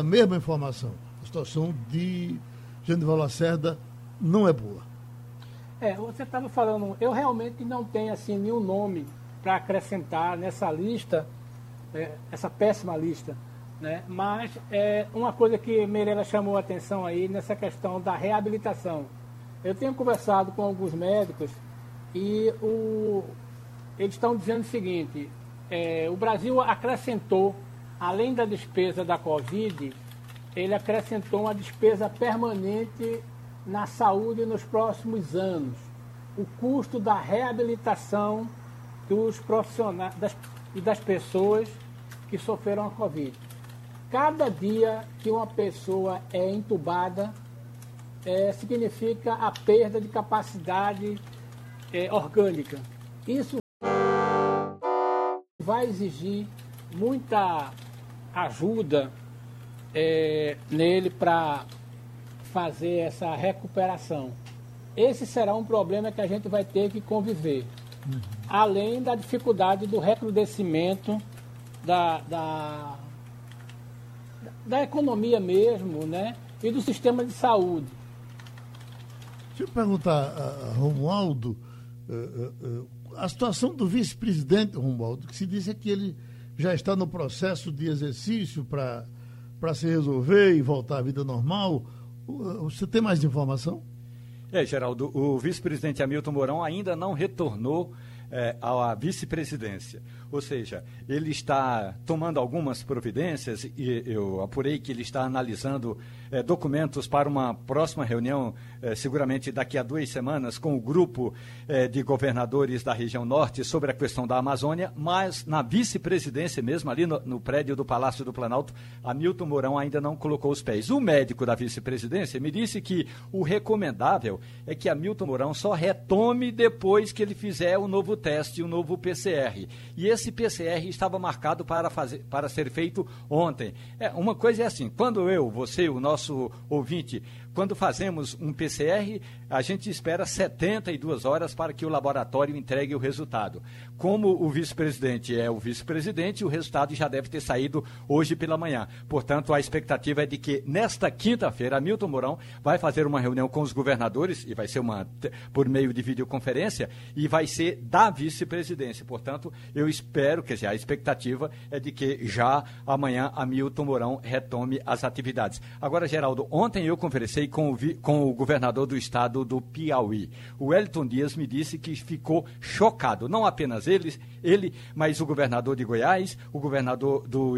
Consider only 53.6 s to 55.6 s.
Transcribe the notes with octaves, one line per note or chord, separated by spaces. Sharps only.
G2 D3 G3 A#3 G4
D4 F#4 B4 D5 D#5 F5